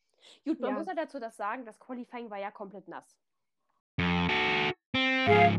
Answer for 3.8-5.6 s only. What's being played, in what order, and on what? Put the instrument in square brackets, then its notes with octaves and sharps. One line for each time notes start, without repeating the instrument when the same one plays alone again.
[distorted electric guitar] F2
F#4 A4
C4
[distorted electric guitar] G#2 F3 [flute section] G#4 F5